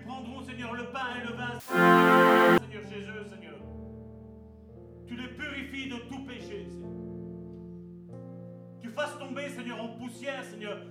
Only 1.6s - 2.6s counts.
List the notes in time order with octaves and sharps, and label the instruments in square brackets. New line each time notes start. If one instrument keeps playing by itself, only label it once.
[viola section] F3 A3 C4 F4